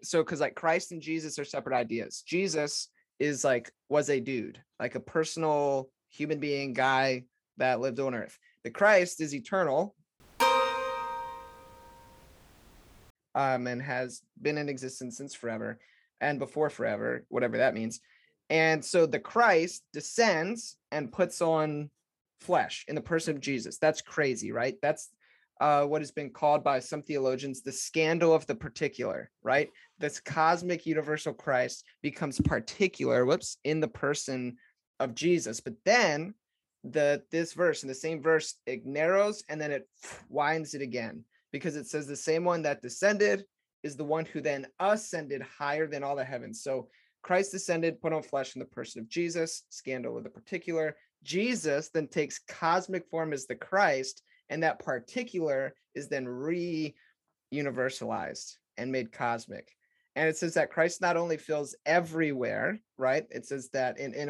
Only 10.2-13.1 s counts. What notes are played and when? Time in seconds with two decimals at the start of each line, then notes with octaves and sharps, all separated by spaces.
10.40 A#4 C5 D#6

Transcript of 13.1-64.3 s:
um and has been in existence since forever and before forever, whatever that means. And so the Christ descends and puts on flesh in the person of Jesus. That's crazy, right? That's uh, what has been called by some theologians the scandal of the particular, right? This cosmic universal Christ becomes particular, whoops, in the person of Jesus. But then the this verse in the same verse it narrows and then it winds it again because it says the same one that descended is the one who then ascended higher than all the heavens. So Christ descended, put on flesh in the person of Jesus, scandal of the particular. Jesus then takes cosmic form as the Christ and that particular is then re-universalized and made cosmic and it says that christ not only fills everywhere right it says that in, in